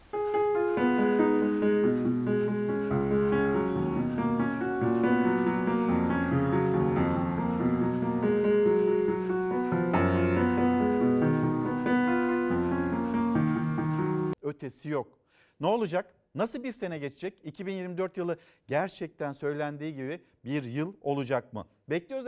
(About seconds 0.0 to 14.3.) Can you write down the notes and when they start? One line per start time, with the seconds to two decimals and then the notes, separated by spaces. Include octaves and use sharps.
0.13 G#4
0.34 G#4
0.55 F4
0.77 B3
0.98 G#3
1.19 D#4
1.41 G#3
1.62 G#3
1.83 B2
2.05 B2
2.27 G#3
2.48 G#3
2.69 C#4
2.91 C#2
3.11 G#3
3.32 C#4
3.54 F#3
3.76 D#2
3.96 B2
4.18 A#3
4.39 C#4
4.61 F#4
4.81 A#2
5.04 B3
5.25 F#3
5.46 F#3
5.67 A#3
5.88 F2
6.10 C#4
6.31 C#3
6.52 F#3
6.73 D#2
6.96 F2
7.16 F2
7.38 A#3
7.60 B2
7.81 F#3
8.02 A#3
8.22 G#3
8.44 G#3
8.66 F#3
8.88 F#3
9.08 F#3
9.29 F#4
9.51 B3
9.72 F3
9.94 F#2
10.15 F4
10.36 B3
10.58 B3
10.80 G#3
11.01 B2
11.22 D#3
11.43 D#3
11.65 B3
11.86 B3
12.07 F4
12.29 F4
12.50 F2
12.71 C#4
12.92 A#3
13.14 A#3
13.35 D#3
13.56 D#3
13.78 D#3
13.98 F#3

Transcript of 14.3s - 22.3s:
Ötesi yok. Ne olacak? Nasıl bir sene geçecek? 2024 yılı gerçekten söylendiği gibi bir yıl olacak mı? Bekliyoruz